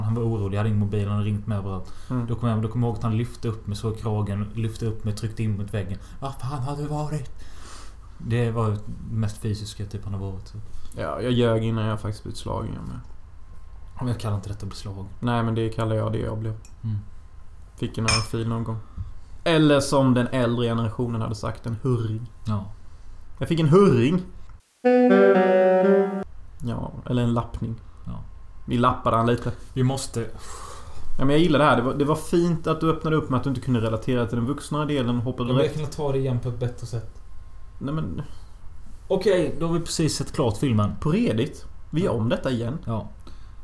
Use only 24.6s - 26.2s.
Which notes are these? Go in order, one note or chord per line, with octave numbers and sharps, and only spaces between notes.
B3
G3
F#3
G3